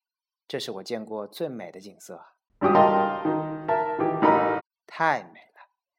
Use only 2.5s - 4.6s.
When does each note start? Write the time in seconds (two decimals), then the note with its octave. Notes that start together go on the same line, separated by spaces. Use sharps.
2.61 G#1 G2 G4 D#6
2.75 A#4 D#5 F5 G5 A5 C6
3.25 D#3
3.68 A#4 E5 A5
3.99 D#3 E3 G4
4.22 A1 D#4 A#4 B5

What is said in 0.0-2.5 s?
这是我见过最美的景色，